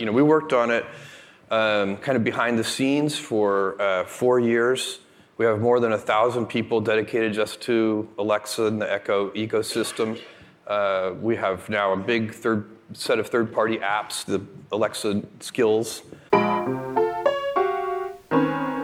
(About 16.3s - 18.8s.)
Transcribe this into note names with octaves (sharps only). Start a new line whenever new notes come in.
A#1 G#3 D#5 A5 B5 D7
C3
F4 A4
C#5
F#4 G4 F5 C#6
D#3 C4 C#4 B4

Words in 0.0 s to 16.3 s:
You know, we worked on it um, kind of behind the scenes for uh, four years. We have more than a thousand people dedicated just to Alexa and the Echo ecosystem. Uh, we have now a big third set of third-party apps, the Alexa skills